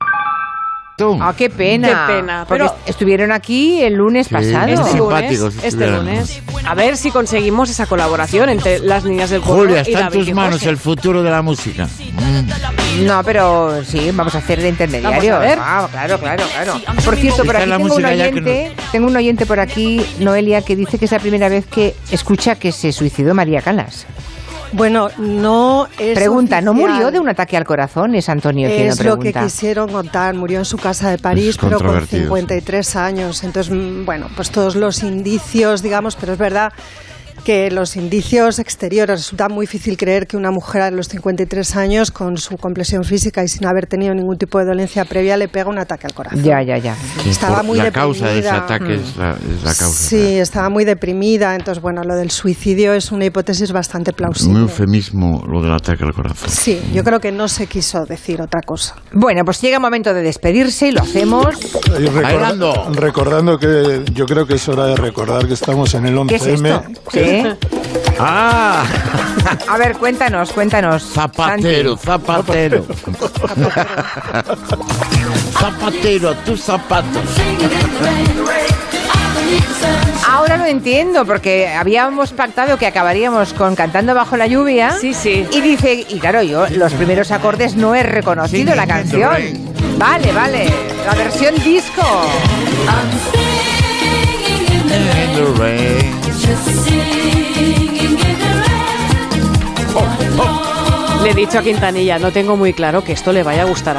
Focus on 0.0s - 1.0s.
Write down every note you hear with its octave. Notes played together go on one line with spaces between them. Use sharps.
D6
G6
G#5
D6
E6